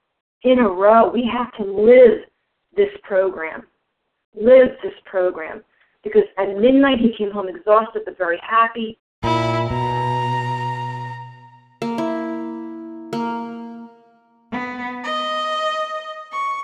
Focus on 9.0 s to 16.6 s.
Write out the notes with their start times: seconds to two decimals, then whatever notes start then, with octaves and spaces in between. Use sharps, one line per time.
9.24 A#2 E4
9.71 B2 A#5
11.82 A#3
11.98 E4
13.13 A#3
14.52 B3
15.04 D#5
16.32 C#6